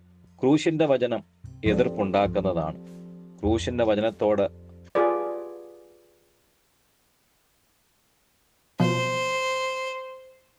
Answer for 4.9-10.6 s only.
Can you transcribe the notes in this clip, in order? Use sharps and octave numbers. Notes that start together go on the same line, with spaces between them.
F4 G4 G#4 B4 D5
B2 F3 C5